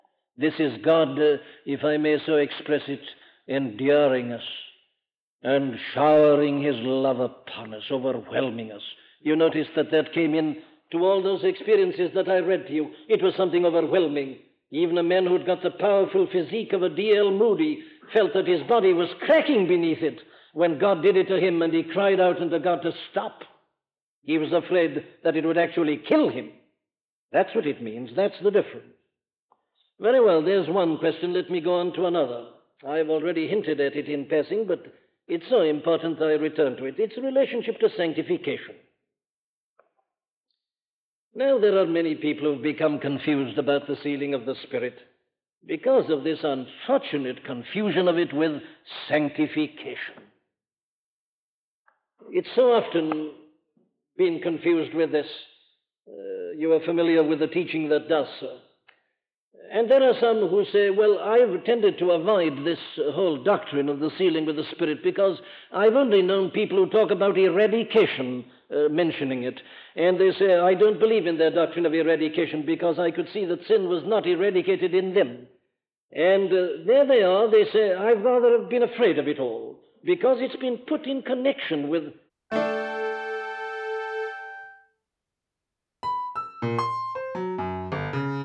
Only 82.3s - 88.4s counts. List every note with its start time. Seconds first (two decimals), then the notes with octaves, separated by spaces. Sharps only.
82.52 A3 D4 A4 G5
86.03 B5
86.36 E6
86.62 A#2
86.79 C6
87.15 C5
87.35 F#3
87.58 F#2
87.92 G1
88.13 C#3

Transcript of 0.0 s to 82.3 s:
This is God, uh, if I may so express it, enduring us. and showering his love upon us, overwhelming us. You notice that that came in to all those experiences that I read to you. It was something overwhelming. Even a man who'd got the powerful physique of a D.L. Moody felt that his body was cracking beneath it when God did it to him and he cried out unto God to stop. He was afraid that it would actually kill him. That's what it means. That's the difference. Very well, there's one question. Let me go on to another. I've already hinted at it in passing, but it's so important that I return to it. Its relationship to sanctification. Now, there are many people who've become confused about the sealing of the Spirit because of this unfortunate confusion of it with sanctification. It's so often been confused with this. Uh, you are familiar with the teaching that does so. And there are some who say, well, I've tended to avoid this whole doctrine of the sealing with the Spirit because I've only known people who talk about eradication uh, mentioning it. And they say, I don't believe in their doctrine of eradication because I could see that sin was not eradicated in them. And uh, there they are, they say, I've rather have been afraid of it all because it's been put in connection with